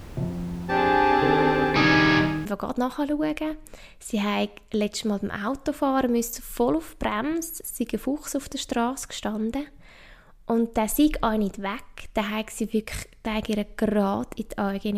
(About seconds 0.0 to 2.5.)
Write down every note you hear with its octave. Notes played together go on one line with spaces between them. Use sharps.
F2
C4 D4 G4 G#4 A5
D#3 A4
D#3 G3 D#4 G#5 D#6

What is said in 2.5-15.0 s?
gerade nachschauen. Sie haben letztes Mal beim Autofahren müssen voll auf Bremse, sie ein Fuchs auf der Straße gestanden. Und der sei auch nicht weg, der hat sie wirklich, gerade in die Augen